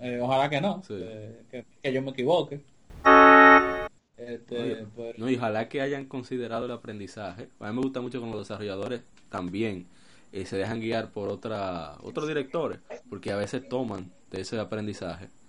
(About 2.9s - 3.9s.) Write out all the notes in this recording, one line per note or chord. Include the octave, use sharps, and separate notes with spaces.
C#4 F#4 A4 D#5 A#6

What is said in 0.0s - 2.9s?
Eh, ojalá que no, Sí. eh, que, que yo me equivoque.